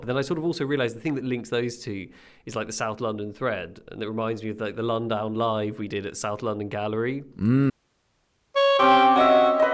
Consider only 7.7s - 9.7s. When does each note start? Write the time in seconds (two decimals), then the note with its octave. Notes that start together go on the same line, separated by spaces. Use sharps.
8.56 C#5
8.79 C4 C#4 G4
9.16 F#4 C#5 D#5 E5
9.60 B4 D#5